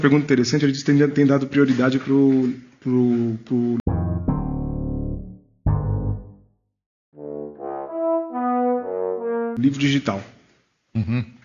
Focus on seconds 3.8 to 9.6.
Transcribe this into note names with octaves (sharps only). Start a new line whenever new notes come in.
F2 A2 C3 D#3
D1 D3 F#3 C4
G1 G#2 D3
D2
C#2
E4
B3
F#2
A#3